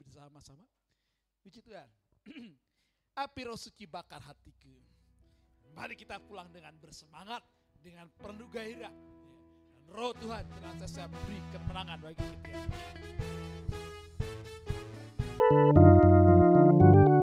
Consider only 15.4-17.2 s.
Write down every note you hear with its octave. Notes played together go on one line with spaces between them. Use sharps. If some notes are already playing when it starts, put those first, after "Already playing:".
Already playing: A4 B4
D3
F#2 D#4 F4
F#2
F3
D3
G2 F#4
G4
F#4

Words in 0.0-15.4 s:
bersama-sama. Puji Tuhan. Api roh bakar hatiku. Mari kita pulang dengan bersemangat, dengan penuh gairah. Dan roh Tuhan senantiasa beri kemenangan bagi kita.